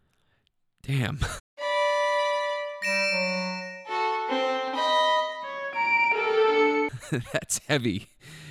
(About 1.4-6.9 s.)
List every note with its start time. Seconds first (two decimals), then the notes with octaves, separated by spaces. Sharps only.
1.60 D5 B5
2.82 G3 A#6 D7 E7
3.12 F#3
3.87 F#4 A4
4.28 C4
4.75 D#5 B5
5.44 C#5
5.75 A#5 D7
6.15 G4 A4 A#4
6.51 D4 C#7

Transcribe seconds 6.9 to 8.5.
that's heavy.